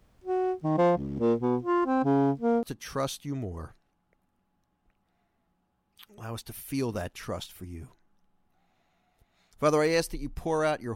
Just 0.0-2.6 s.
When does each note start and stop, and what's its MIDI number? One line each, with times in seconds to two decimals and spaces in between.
0.24 0.52 66
0.64 0.73 51
0.78 0.94 53
0.97 1.15 37
1.19 1.34 46
1.40 1.56 47
1.62 1.85 65
1.85 2.02 60
2.04 2.31 49
2.39 2.59 58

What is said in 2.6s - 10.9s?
to trust you more. Allow us to feel that trust for you. Father, I ask that you pour out your